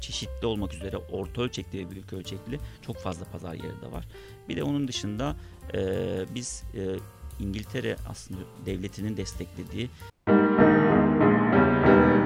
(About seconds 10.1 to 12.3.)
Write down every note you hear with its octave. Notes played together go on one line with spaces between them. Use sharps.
G#2 G3 A#3
A#1 G#2 D#3 A#3 D#4
E2 D#3 G#3
A#1 A#2 G#3
E2 C#3 G3 C#4
E1 D#2 D#3 G3 B3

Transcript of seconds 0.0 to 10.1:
çeşitli olmak üzere orta ölçekli ve büyük ölçekli çok fazla pazar yeri de var. Bir de onun dışında e, biz e, İngiltere aslında devletinin desteklediği